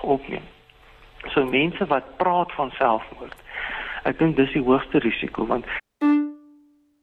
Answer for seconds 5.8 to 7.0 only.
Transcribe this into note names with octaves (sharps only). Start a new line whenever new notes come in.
D4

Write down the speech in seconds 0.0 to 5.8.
opneem. So mense wat praat van selfmoord. Ek dink dis die hoogste risiko want